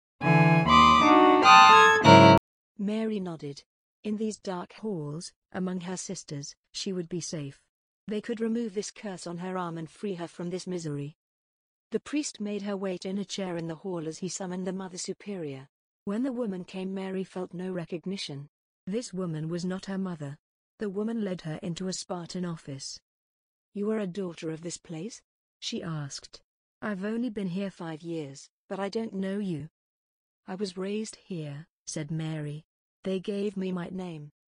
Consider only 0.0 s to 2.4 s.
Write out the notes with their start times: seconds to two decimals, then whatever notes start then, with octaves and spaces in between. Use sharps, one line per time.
0.22 D3 E3 G#5
0.69 D#2 B5 C6 D6 D#6
1.03 D4 D#4 F#4
1.43 G5 A5 C6 D#6 F6 F#6
1.74 A4 G#6
2.04 G#2 C#3 F#3 E4 A#4 F#6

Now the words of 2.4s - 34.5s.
Mary nodded. In these dark halls, among her sisters, she would be safe. They could remove this curse on her arm and free her from this misery. The priest made her wait in a chair in the hall as he summoned the Mother Superior. When the woman came Mary felt no recognition. This woman was not her mother. The woman led her into a Spartan office. You are a daughter of this place? She asked. I've only been here five years, but I don't know you. I was raised here, said Mary. They gave me my name.